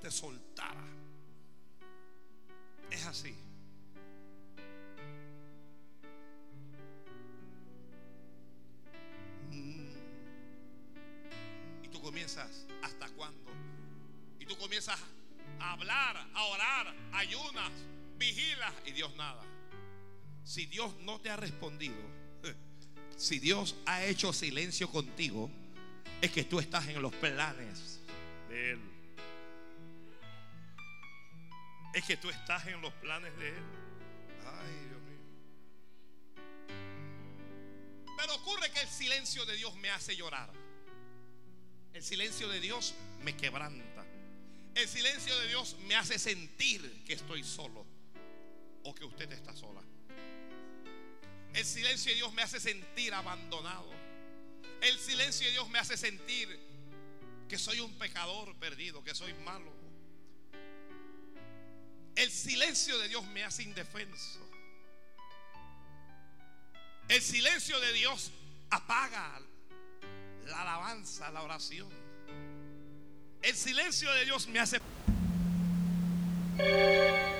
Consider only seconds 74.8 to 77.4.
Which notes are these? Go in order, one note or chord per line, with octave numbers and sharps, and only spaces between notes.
F3 G#3
G4 C#5 D5 C#6 C#7